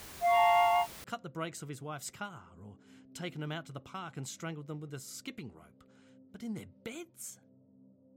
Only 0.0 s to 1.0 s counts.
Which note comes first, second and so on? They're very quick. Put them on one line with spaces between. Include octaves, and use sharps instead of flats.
F5 C#6 A#5 A5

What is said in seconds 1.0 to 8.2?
cut the brakes of his wife's car or taken them out to the park and strangled them with a skipping rope. But in their beds?